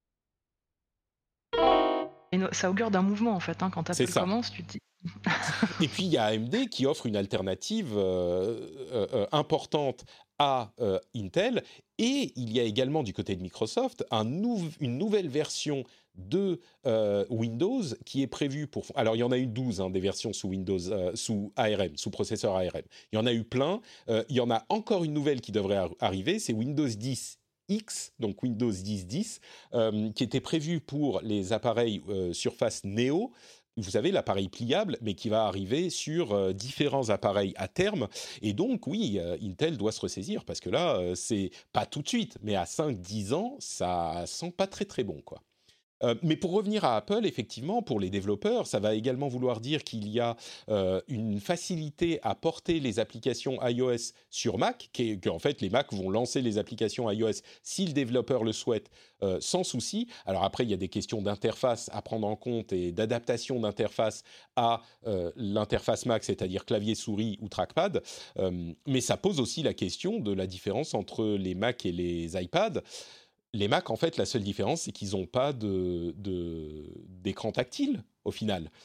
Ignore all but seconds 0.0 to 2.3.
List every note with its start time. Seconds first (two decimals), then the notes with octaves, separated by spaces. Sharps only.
1.53 A#4
1.58 E4
1.62 C4
1.67 F#4
1.71 D#4